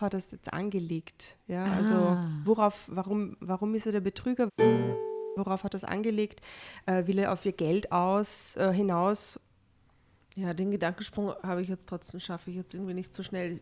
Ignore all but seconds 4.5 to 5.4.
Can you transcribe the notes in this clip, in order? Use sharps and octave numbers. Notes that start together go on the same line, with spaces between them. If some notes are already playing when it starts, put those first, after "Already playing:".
B2 G3 A#3 G4 A4